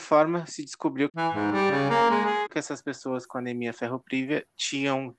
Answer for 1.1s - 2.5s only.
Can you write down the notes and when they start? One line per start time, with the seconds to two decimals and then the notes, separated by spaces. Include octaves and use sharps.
1.16 E3
1.34 G#2
1.52 G3
1.71 C#3
1.90 A#3
2.11 G#3
2.25 G#4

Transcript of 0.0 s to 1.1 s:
forma, se descobriu